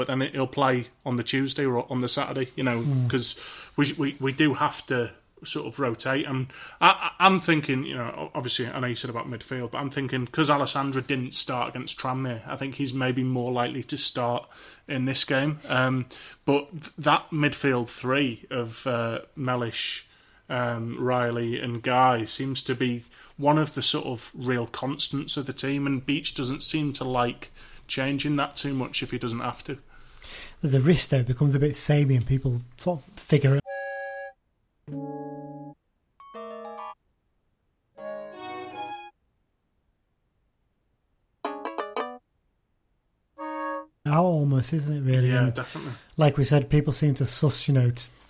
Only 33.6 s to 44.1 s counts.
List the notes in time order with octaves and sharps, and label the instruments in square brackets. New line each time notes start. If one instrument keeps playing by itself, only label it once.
[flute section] C#5 G5
[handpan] D3 C#4
[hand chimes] C#6
A3 A#4 E5 D6
D#5
G#5
A5 B5 C#6 D6
[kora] D#3 [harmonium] G#3 C#5
[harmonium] G2 B2 D#4 [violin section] F#4
[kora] F4 [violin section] G#5
[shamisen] G#3 C#4 D4
E4 C#5
G#3 D5
B3 B4 D5
[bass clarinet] D#4 [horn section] C#5